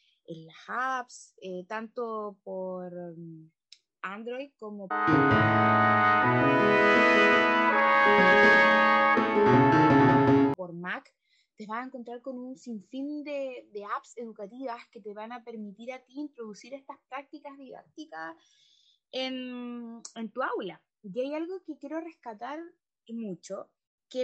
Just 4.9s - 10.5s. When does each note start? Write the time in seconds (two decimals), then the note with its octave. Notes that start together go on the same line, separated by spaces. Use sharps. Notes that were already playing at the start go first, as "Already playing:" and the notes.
Already playing: G#3 D#4 A4 D#5 F#5
5.07 D#3
5.12 C#3
5.31 A2
6.22 B2 B3 E4 B4 D#5
6.41 C#3
6.60 G#3
6.77 G#3
6.96 A3
7.15 G#3
7.32 A3
7.70 D#4 G#4 C#5
8.06 G#3
8.18 F#3
8.31 G#3
8.43 A3
9.16 A3 C#4 E4 A4
9.35 G#3
9.46 B2
9.53 C#3
9.72 D#3
9.90 C#3
9.99 B2
10.09 C#3
10.27 C#3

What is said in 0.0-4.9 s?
en las apps, eh, tanto por mm, Android como